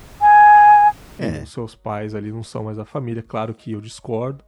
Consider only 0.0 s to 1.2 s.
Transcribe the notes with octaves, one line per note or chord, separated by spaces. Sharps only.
G#5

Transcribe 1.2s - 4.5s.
É. os seus pais ali não são mais a família, claro que eu discordo,